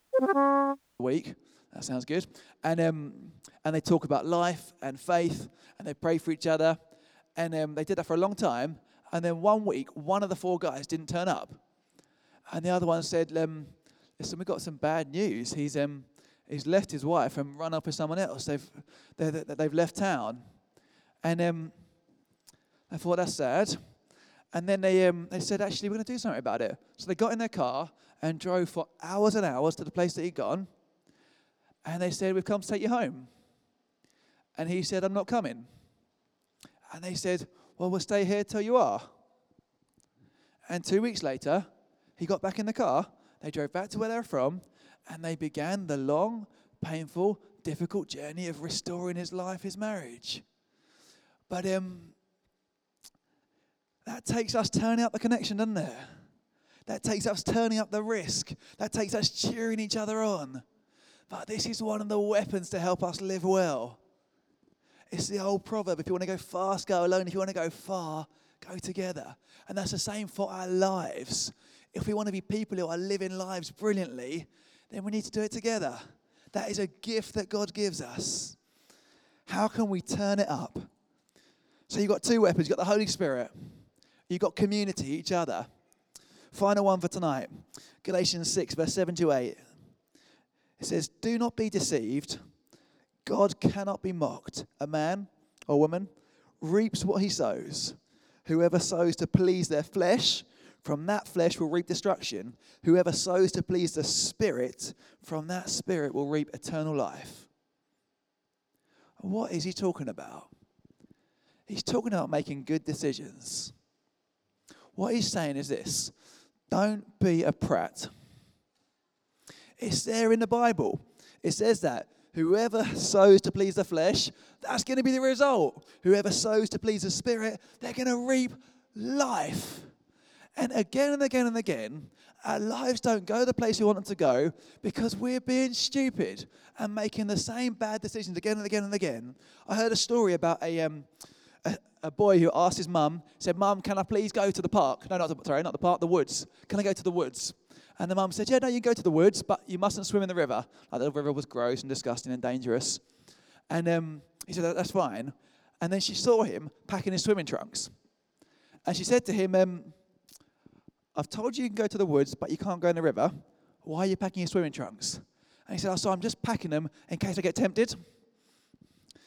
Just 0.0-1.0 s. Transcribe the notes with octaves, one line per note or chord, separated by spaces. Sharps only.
C5
C4
G4
C#4